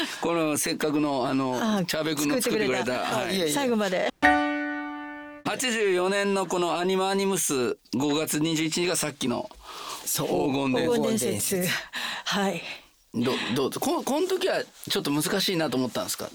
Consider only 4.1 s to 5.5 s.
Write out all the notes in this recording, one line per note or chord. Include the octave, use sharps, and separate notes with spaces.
D4 F#5 A#6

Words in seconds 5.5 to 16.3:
84年のこのアニマアニムス 5月21日がさっきの 黄金伝説。はい。どどうここの時はちょっと難しいなと思ったんですか？